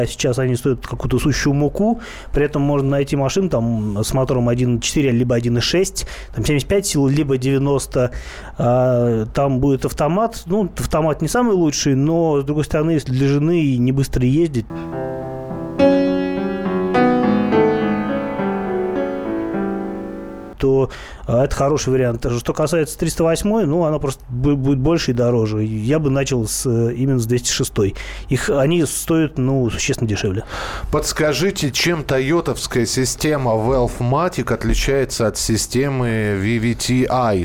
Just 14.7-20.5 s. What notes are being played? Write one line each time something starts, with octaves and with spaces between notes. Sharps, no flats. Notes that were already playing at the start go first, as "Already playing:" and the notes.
Already playing: E2
C3
C3
E2
F#2 C#4
F#2
G3
F#2
D#3 B3
G#2
D#3 A3
G#2
C#4
G3
B2
C#4
A2
G3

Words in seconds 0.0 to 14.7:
а сейчас они стоят какую-то сущую муку. При этом можно найти машин там с мотором 1.4 либо 1.6, там 75 сил, либо 90. А, там будет автомат. Ну, автомат не самый лучший, но, с другой стороны, если для жены не быстро ездить,